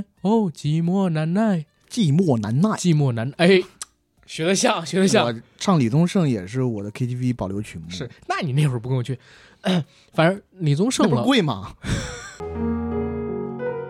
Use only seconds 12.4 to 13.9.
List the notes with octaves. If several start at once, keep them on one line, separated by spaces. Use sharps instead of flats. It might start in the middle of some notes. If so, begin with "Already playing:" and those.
Already playing: E2 G#4
A#3
C#3 G#4
F#3
B4
A#4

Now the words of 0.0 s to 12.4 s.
哦，寂寞难耐，寂寞难耐。寂寞难，哎，学得像，学得像。我唱李宗盛也是我的 KTV 保留曲目，是，那你那会儿不跟我去，反正李宗盛那不贵吗？